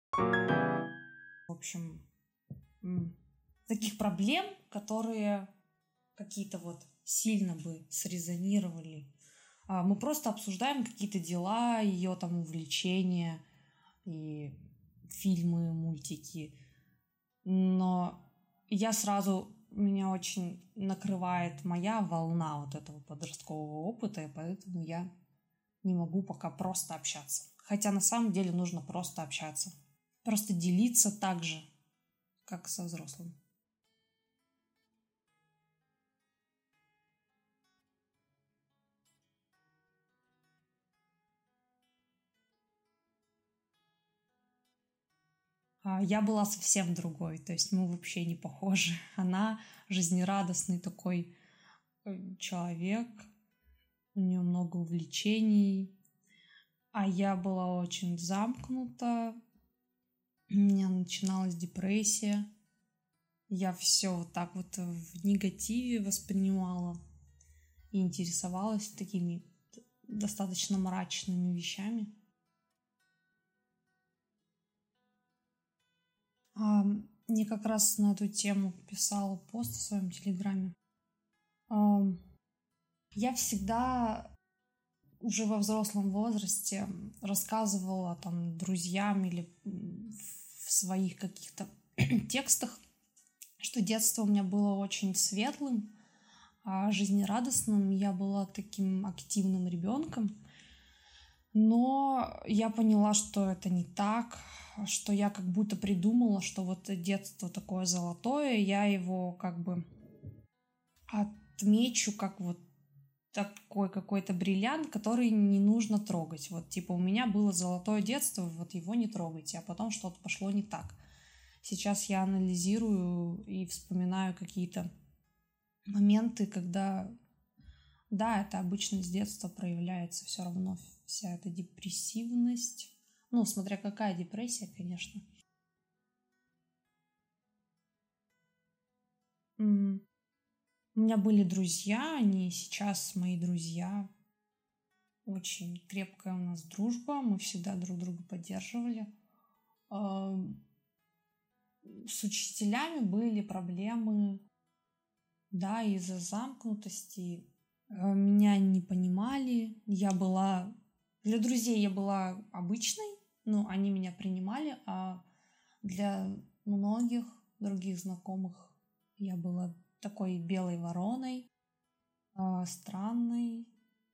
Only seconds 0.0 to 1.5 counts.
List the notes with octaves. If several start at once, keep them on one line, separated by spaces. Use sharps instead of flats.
C#6
A#2 F#3 A#3 D6
G#6
C#3 E3 G3 B3 E4 G6